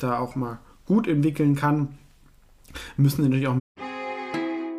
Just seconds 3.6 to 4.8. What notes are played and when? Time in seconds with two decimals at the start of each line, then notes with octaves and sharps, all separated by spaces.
3.78 C4 F#4 G#4
4.34 E4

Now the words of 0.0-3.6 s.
da auch mal gut entwickeln kann. Müssen natürlich auch ein